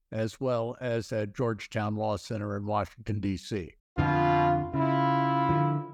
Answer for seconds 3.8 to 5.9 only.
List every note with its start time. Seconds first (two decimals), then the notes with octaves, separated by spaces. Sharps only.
3.98 F2 B2 D3 F3 F4
4.74 C#3 E4 F4
5.49 D3 F3